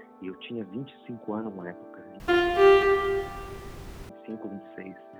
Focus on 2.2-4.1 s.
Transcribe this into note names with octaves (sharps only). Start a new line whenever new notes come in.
F4
G4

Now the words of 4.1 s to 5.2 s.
25, 26.